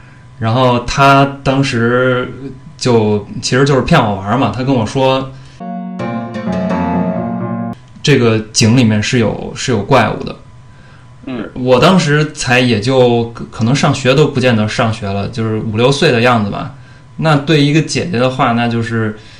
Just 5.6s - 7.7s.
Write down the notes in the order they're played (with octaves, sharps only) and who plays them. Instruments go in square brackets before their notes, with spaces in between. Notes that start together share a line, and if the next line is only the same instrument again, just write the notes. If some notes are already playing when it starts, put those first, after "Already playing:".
Already playing: [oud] F#3 A#3
[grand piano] A#2 [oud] A3 C4
[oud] A3 C4
[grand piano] F#2
[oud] F3 A3
[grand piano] F2 [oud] F#3 A#3
[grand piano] F#2
A#2
A#2